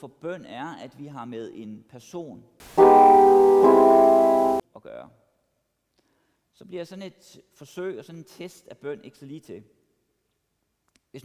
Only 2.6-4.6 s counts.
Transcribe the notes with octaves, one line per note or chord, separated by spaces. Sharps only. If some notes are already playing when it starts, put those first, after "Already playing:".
G#3 B3 D#4 G4
G#3 C4 E4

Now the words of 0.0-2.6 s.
for bøn er, at vi har med en person